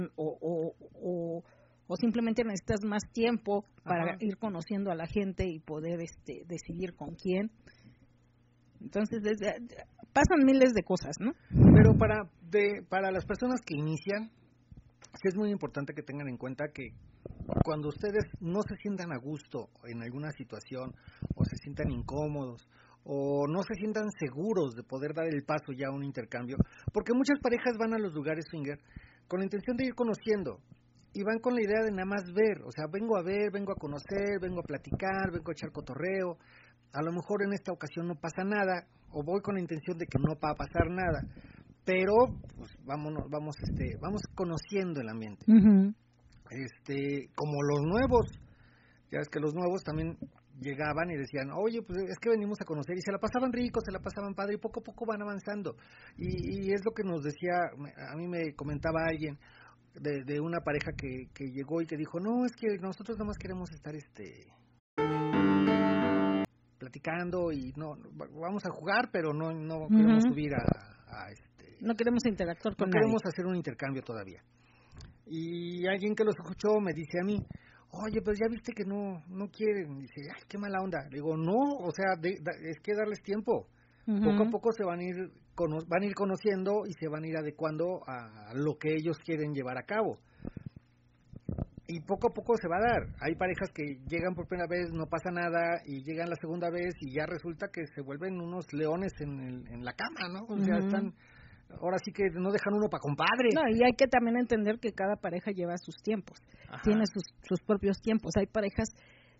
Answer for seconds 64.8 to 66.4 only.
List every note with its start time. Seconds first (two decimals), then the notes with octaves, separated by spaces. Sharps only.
64.98 D#3 A4
65.33 G2
65.66 A3 A4
66.02 G2